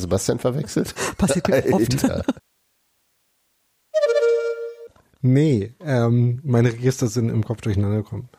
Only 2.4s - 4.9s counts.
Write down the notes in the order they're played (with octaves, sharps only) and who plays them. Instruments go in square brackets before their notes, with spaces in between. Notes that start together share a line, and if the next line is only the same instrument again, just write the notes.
[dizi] D#5
D5
A#4
D5
A#4